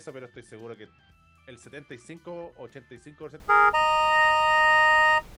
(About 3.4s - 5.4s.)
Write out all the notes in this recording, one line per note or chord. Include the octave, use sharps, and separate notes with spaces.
G#4 A#4
D#5 A#5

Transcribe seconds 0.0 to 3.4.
eso, pero estoy seguro que el 75, 85%